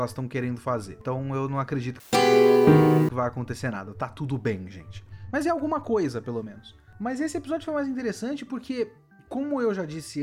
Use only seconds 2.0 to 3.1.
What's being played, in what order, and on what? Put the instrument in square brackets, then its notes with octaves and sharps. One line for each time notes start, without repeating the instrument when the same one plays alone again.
[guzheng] B2 G#3 [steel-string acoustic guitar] B3 G4
[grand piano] D#3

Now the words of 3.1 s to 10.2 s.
que vai acontecer nada. Tá tudo bem, gente. Mas é alguma coisa, pelo menos. Mas esse episódio foi mais interessante porque como eu já disse